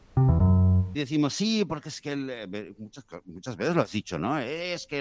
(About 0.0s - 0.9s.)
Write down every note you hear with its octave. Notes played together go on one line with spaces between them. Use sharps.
C3
E2
F#2